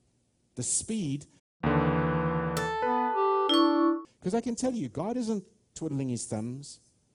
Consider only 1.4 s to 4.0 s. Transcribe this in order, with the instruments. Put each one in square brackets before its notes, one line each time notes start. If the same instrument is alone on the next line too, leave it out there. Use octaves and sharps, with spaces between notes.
[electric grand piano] D#2 D3 [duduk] E3
[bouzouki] A4
[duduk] B3 [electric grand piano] B4
[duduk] G4
[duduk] D4 [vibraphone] E4 C#6